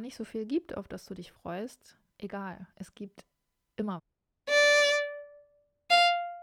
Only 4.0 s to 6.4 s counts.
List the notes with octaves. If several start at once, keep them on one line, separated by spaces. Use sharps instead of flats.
D5
F5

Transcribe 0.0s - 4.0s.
nicht so viel gibt, auf das du dich freust, egal, es gibt immer